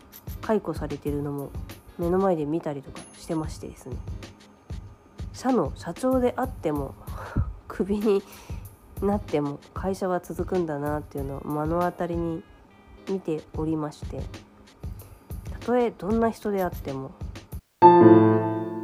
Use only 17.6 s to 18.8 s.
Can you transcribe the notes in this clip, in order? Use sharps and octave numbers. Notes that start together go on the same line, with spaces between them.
F3 A5
A2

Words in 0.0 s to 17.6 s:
解雇されてるのも目の前で見たりとかしてましてですね。社の社長であってもクビになっても会社は続くんだなっていうのを目の当たりに見ておりましてたとえどんな人であっても